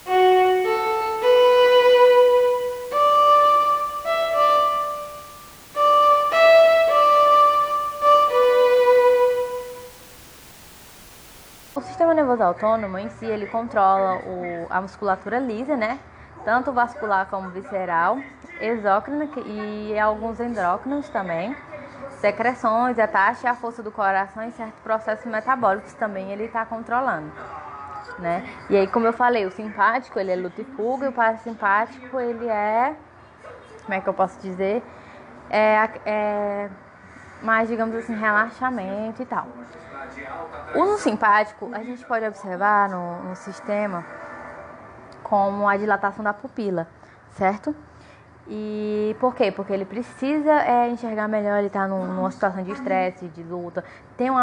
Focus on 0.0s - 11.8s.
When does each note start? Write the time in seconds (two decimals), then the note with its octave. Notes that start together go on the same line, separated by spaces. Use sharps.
0.08 F#4
0.65 A4
1.23 B4
2.92 D5
4.06 E5
4.34 D5
5.76 D5
6.32 E5
6.89 D5
8.03 D5
8.31 B4